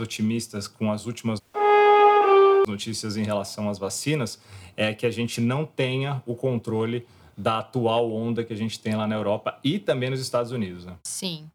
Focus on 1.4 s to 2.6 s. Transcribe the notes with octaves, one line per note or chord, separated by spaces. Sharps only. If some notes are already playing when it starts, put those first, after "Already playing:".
G#4
G4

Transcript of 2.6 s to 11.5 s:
notícias em relação às vacinas, é que a gente não tenha o controle da atual onda que a gente tem lá na Europa e também nos Estados Unidos. Né? Sim,